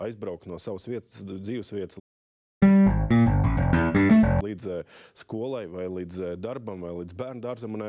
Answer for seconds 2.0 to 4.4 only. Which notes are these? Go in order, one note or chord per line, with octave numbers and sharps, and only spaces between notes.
G3
G#1
A#2
G1
A1
F1
E2
G2
A3
F1